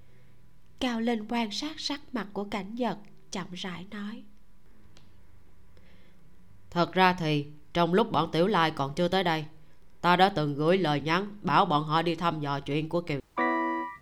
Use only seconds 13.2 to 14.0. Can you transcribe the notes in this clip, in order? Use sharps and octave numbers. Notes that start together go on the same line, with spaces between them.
B3 E4 C#5 F#5 B5 D6 A#6 B6